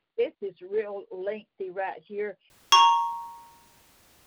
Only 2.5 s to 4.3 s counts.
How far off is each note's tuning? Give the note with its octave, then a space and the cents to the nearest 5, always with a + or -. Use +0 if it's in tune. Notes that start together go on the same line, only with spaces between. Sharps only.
A#5 +0 C#6 -10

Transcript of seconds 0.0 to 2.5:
this is real lengthy right here